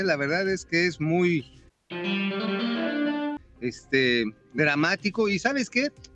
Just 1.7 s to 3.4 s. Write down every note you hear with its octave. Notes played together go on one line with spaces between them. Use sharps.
F3
G3
G3
A3
G3
A#3
E4
D4
D4